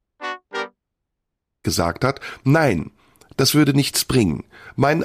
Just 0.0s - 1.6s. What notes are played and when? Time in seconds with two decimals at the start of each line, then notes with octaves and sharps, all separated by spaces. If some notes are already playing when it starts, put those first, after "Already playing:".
0.19 B3 D4 F#4
0.51 G3 B3 D4 G4 A#4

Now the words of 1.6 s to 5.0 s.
gesagt hat, nein, das würde nichts bringen. Mein